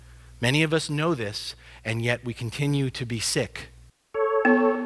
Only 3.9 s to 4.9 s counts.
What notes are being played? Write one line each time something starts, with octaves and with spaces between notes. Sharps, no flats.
A4 C#5
B3